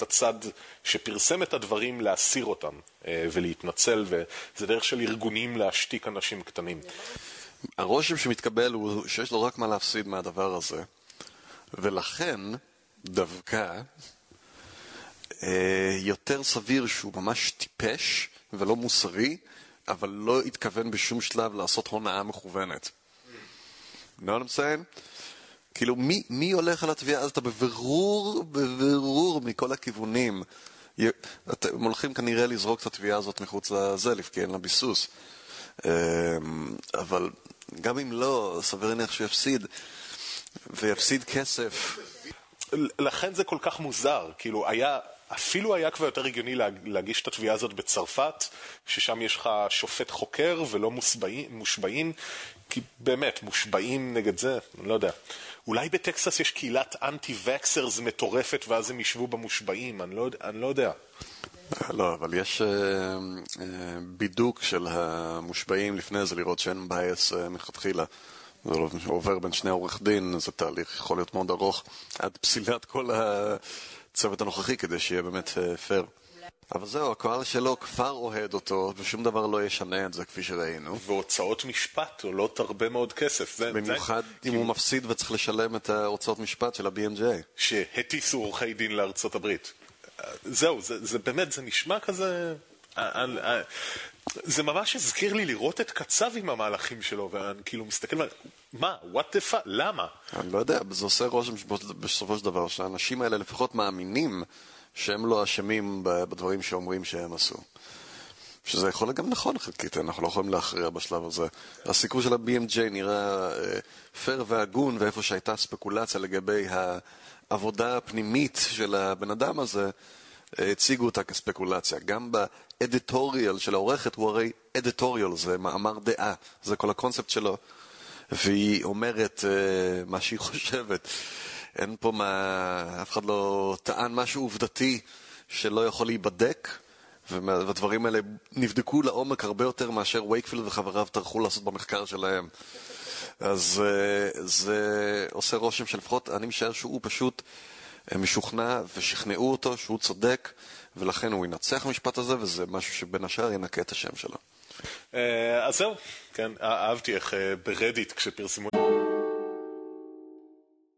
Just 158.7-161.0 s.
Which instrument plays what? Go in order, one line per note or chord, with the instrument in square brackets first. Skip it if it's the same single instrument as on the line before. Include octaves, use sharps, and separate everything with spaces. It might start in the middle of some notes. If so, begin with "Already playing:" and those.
[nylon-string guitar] D#4 F#4 G4 A4